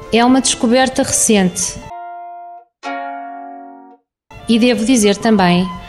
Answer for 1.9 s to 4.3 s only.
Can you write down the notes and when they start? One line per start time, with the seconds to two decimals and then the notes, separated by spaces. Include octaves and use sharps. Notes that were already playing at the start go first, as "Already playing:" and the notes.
Already playing: F4 A#4 F5
2.83 A#3 C#4 F#4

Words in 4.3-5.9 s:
e devo dizer também